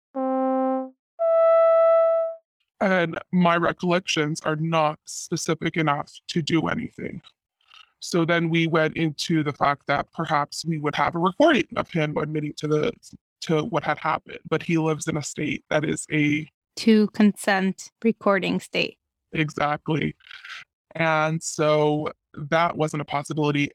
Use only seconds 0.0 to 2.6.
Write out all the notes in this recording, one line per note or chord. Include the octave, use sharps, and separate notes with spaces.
C4
E5